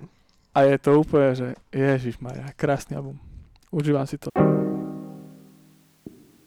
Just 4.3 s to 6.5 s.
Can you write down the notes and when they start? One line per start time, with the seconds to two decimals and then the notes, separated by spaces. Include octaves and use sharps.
4.36 D#3 G3 C4 F#4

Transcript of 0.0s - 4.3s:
A je to úplne, že Ježiš Maria, krásny album. Užívam si to.